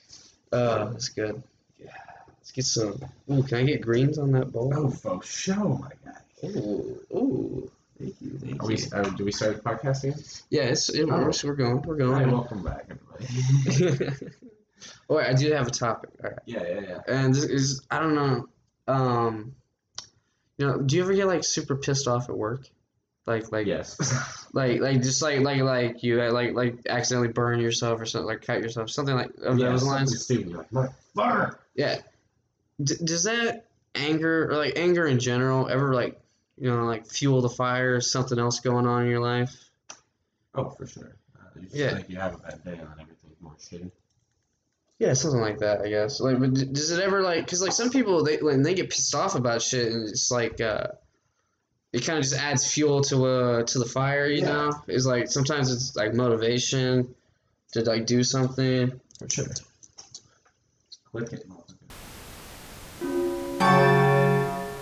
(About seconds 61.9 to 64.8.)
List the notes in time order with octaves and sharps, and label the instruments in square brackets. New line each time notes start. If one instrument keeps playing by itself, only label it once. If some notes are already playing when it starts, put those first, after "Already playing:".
[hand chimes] C#4 F4
[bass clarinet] C#3 [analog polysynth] F#3 A6 [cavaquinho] G5 A5 C#6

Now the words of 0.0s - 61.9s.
Uh, it's good. Yeah. Let's get some. Ooh, can I get greens on that bowl? Oh, for sure, my guy. Ooh, ooh. Thank you. Thank Are we? you. Uh, do we start podcasting? Yeah, it's, it Oh. works. We're going. We're right, going. welcome back, everybody. oh, wait, I do have a topic. All right. Yeah, yeah, yeah. And this is, I don't know. Um, you know, do you ever get like super pissed off at work? Like, like, Yes. like, like, just like, like, like you like, like, accidentally burn yourself or something, like, cut yourself, something like of yeah, those lines. Stupid. Like, "Mother- Fire! Yeah. D- does that anger or like anger in general ever like, you know, like fuel the fire? or Something else going on in your life? Oh, for sure. Uh, you just Yeah. think you have a bad day and everything's more shitty. Yeah, something like that, I guess. Like, but does it ever like? Because like some people, they when they get pissed off about shit, and it's like, uh, it kind of just adds fuel to uh to the fire. You Yeah. know, it's like sometimes it's like motivation to like do something. For sure. Click it, motherfucker.